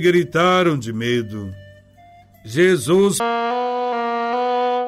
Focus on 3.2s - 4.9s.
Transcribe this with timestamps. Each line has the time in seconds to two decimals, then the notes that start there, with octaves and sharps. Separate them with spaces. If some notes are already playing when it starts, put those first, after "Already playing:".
Already playing: A#3
3.50 B3
3.92 A#3
4.33 B3